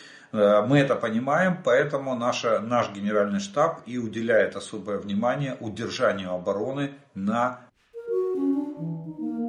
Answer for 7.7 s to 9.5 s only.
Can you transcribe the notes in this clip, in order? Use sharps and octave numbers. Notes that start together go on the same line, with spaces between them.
A#4
F#4
C#4
D4
E3
D#4
A#3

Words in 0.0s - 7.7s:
Мы это понимаем, поэтому наша, наш генеральный штаб и уделяет особое внимание удержанию обороны на